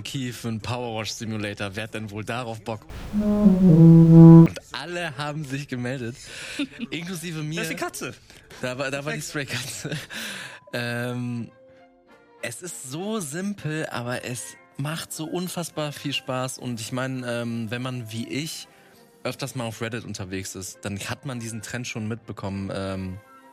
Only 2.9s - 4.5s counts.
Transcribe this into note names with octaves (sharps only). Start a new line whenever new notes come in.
G#3
F#3
F#3
D#3
E3
E3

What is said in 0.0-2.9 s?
Key für einen Powerwash Simulator, wer hat denn wohl darauf Bock?